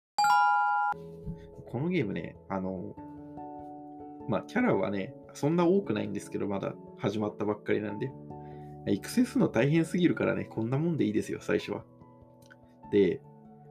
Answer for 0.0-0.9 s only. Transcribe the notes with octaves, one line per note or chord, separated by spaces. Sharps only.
G#5
F6
B5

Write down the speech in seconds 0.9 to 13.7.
このゲームね、あの、まあ、キャラはね、そんな多くないんですけど、まだ始まったばっかりなんで。育成するの大変すぎるからね、こんなもんでいいですよ、最初は。で、